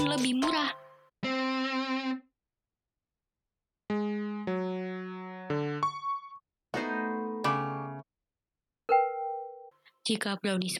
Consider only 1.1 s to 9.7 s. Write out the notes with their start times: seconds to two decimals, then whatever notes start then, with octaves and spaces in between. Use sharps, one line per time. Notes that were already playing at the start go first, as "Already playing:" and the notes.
1.24 C4
3.90 G#3
4.47 F#3
5.50 D3
5.83 C#6
6.74 A3 B3 D#4 F#4 C5
7.44 C#3 D4 G4 B5
8.89 A#4 B4 G5